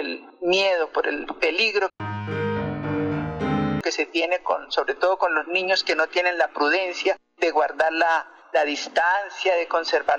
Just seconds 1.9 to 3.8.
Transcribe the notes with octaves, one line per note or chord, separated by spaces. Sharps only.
G#2
D#3 G#3
G1
G2 D#3
D#2
D3 G#3 C4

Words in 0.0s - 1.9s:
el miedo, por el peligro